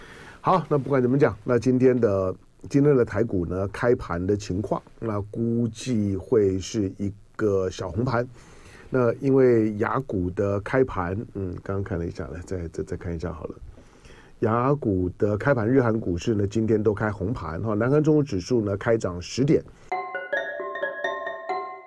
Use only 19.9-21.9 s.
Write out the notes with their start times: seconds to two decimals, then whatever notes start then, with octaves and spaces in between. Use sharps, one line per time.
19.92 F#4 F#5
20.15 C5
20.33 D5
20.37 C5 E5
20.60 F#4
20.75 E5
20.81 F#4 D5
21.04 F#4 E5
21.26 F#4 E5
21.49 F#4 F#5